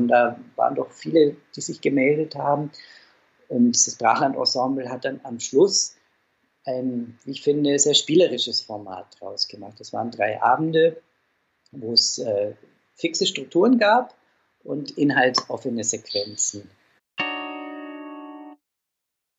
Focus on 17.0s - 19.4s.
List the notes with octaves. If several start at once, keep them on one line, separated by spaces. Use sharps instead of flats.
D4 D#4 F#4 C#5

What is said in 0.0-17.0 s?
Und da waren doch viele, die sich gemeldet haben. Und das Brachland-Ensemble hat dann am Schluss ein, wie ich finde, sehr spielerisches Format draus gemacht. Das waren drei Abende, wo es äh, fixe Strukturen gab und inhaltsoffene Sequenzen.